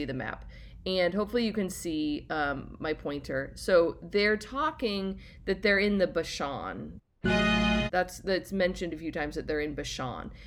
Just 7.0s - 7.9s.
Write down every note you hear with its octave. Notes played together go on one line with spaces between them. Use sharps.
A1 C3 F#3 A3 F4 G#4 D#5 F#6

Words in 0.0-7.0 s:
the map. And hopefully you can see um, my pointer. So they're talking that they're in the Bashan.